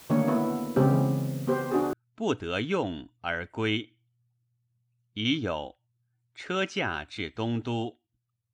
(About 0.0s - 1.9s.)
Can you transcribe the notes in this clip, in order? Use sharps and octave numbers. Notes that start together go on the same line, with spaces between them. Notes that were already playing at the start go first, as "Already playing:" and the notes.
D3 D#3 A3 A#3 D4 C#5
B3 E4
C#3 G#3 B3 C4 G4
E3
B3 G4 C5
D4 F#4 G#4